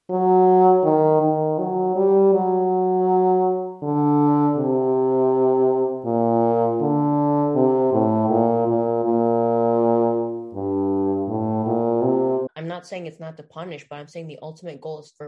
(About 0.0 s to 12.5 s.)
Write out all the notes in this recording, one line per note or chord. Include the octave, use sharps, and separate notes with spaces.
F#3
D#3
D#3
F#3
G3
F#3
D3
C3
A#2
D3
C3
A2
A#2
A#2
A#2
G2
A2
A#2
C3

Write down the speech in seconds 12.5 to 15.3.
I'm not saying it's not to punish, but I'm saying the ultimate goal is for